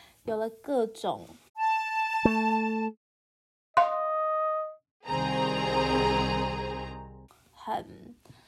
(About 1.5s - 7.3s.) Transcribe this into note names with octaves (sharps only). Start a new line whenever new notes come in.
A5
A3
D#5 F5 C6
C2 D#3 C4 G#4 A#5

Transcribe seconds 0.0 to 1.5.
有了各种